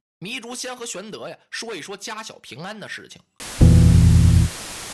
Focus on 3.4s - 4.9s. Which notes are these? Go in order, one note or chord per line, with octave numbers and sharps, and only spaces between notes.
F#1 E2 A#2 E3